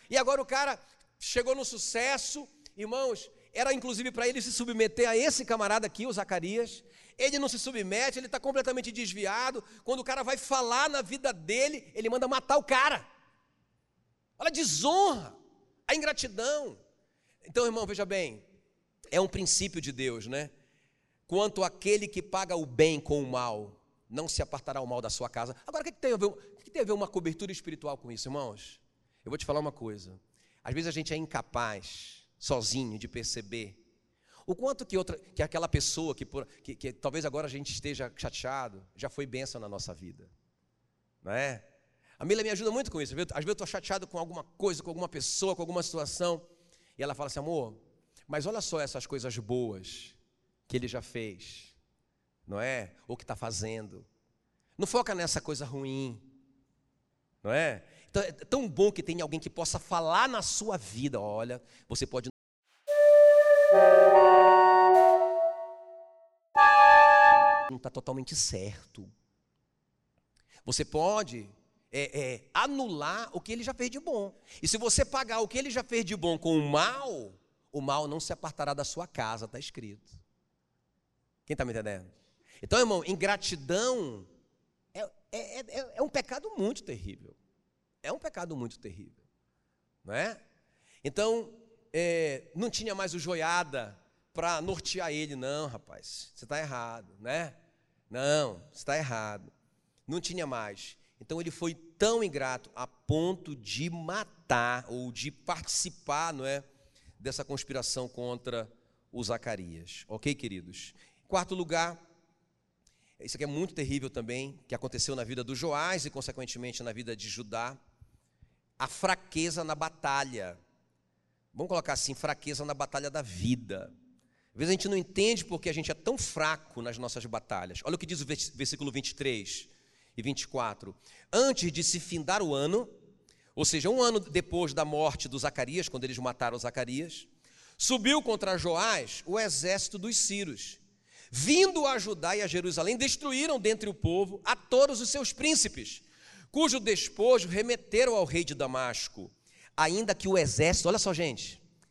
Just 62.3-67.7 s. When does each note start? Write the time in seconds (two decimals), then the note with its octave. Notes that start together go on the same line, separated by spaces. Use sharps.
62.88 D5
63.73 F#3 G4 D#5
64.14 F#4 A#5
64.95 E5
66.57 D5 G#5 A5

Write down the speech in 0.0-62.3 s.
E agora o cara chegou no sucesso, irmãos, era inclusive para ele se submeter a esse camarada aqui, o Zacarias. Ele não se submete, ele está completamente desviado. Quando o cara vai falar na vida dele, ele manda matar o cara. Olha a desonra, a ingratidão. Então, irmão, veja bem, é um princípio de Deus, né? Quanto aquele que paga o bem com o mal, não se apartará o mal da sua casa. Agora, o que, tem a ver? tem a ver uma cobertura espiritual com isso, irmãos? Eu vou te falar uma coisa. Às vezes a gente é incapaz, sozinho, de perceber o quanto que, outra, que aquela pessoa que, por, que, que talvez agora a gente esteja chateado, já foi bênção na nossa vida. Não é? A Mila me ajuda muito com isso. Às vezes eu estou chateado com alguma coisa, com alguma pessoa, com alguma situação. E ela fala assim, amor, mas olha só essas coisas boas que ele já fez, não é? Ou que está fazendo. Não foca nessa coisa ruim, não é? É tão bom que tenha alguém que possa falar na sua vida: olha, você pode